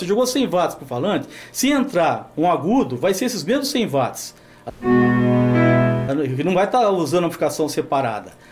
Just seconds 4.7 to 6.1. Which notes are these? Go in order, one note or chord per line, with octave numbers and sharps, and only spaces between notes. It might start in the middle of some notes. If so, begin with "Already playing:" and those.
B2 G#3 B3 F#4
E4